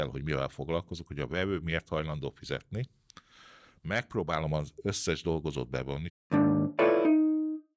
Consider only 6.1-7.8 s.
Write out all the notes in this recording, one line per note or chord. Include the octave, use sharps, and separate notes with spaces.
D#2 G#2 D4
E4 F4 A4 B4 C#5 D5
D#4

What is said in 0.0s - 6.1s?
el, hogy mivel foglalkozok, hogy a vevő miért hajlandó fizetni. Megpróbálom az összes dolgozót bevonni,